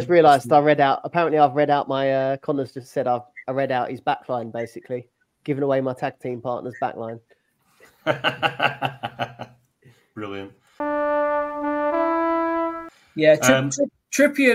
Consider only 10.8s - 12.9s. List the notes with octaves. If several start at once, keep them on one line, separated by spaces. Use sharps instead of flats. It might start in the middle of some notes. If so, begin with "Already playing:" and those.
Already playing: D4
D4
E4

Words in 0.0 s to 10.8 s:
just realised I read out. Apparently, I've read out my. Uh, Connor's just said I've I read out his backline basically, giving away my tag team partner's backline. Brilliant.